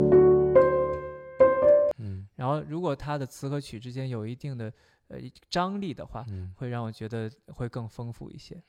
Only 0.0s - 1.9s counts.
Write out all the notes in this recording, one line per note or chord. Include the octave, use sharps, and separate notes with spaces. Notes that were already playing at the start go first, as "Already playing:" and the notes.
Already playing: D2 D3 F#3
F#4
C5
C5
D5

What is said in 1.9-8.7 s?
嗯然后如果它的词和曲之间有一定的呃张力的话，嗯会让我觉得会更丰富一些。